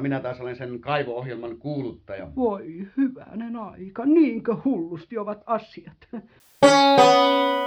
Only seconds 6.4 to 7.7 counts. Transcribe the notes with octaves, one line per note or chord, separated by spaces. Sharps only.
C#4
B3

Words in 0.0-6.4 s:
minä taas olen sen kaivo-ohjelman kuuluttaja. Voi hyvänen aika, niinkö hullusti ovat asiat.